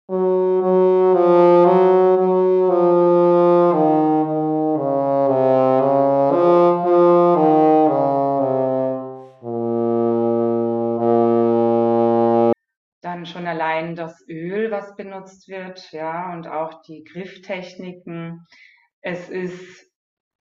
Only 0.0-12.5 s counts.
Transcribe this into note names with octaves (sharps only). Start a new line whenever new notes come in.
F#3
F#3
F3
F#3
F#3
F3
D#3
D#3
C#3
C3
C#3
F3
F3
D#3
C#3
C3
A#2
A#2